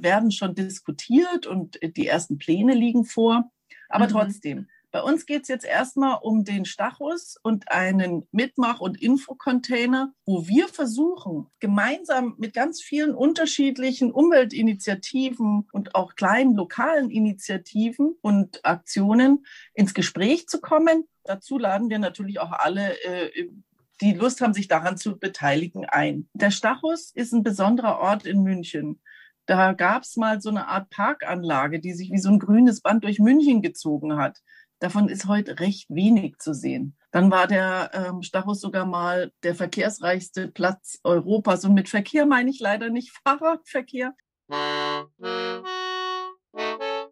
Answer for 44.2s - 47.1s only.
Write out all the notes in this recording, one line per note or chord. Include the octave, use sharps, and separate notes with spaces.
D3 F#4
F#3 A#3
F#4
A3 D#4 F#4
C#4 A4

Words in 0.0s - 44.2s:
werden schon diskutiert und die ersten Pläne liegen vor. Aber mhm. trotzdem, bei uns geht es jetzt erstmal um den Stachus und einen Mitmach- und Infocontainer, wo wir versuchen, gemeinsam mit ganz vielen unterschiedlichen Umweltinitiativen und auch kleinen lokalen Initiativen und Aktionen ins Gespräch zu kommen. Dazu laden wir natürlich auch alle äh, die Lust haben, sich daran zu beteiligen, ein. Der Stachus ist ein besonderer Ort in München. Da gab es mal so eine Art Parkanlage, die sich wie so ein grünes Band durch München gezogen hat. Davon ist heute recht wenig zu sehen. Dann war der ähm, Stachus sogar mal der verkehrsreichste Platz Europas. Und mit Verkehr meine ich leider nicht Fahrradverkehr.